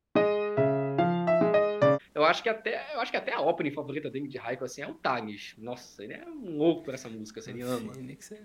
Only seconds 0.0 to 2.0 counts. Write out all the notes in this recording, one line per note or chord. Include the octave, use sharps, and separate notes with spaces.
G#3 D#5
C#3 E5
F3 F5
E5
G#3
D#5
C#3 D5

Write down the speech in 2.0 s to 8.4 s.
Eu acho que até, eu acho que até a opening favorita dele de Raikou, assim, é o Tagnis. Nossa, ele é um louco por essa música, assim, ele ama. É...